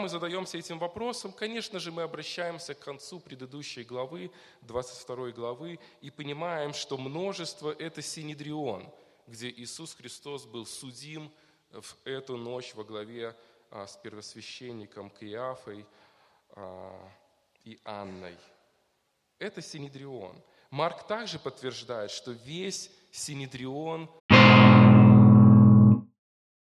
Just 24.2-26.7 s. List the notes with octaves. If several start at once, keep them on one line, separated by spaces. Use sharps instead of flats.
G#2 B2 C5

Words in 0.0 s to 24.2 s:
мы задаемся этим вопросом, конечно же, мы обращаемся к концу предыдущей главы, 22 главы, и понимаем, что множество– это Синедрион, где Иисус Христос был судим в эту ночь во главе а, с первосвященником Киафой а, и Анной. Это Синедрион– Марк также подтверждает, что весь Синедрион